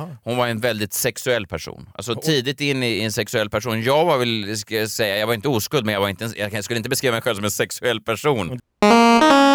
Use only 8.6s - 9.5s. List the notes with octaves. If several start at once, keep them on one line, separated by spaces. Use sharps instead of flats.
G#3
A#3
D#4
C#4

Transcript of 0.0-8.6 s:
Hon var en väldigt sexuell person. Alltså tidigt in i, i en sexuell person. Jag var väl, ska jag säga, jag var inte oskuld, men jag, var inte, jag skulle inte beskriva mig själv som en sexuell person.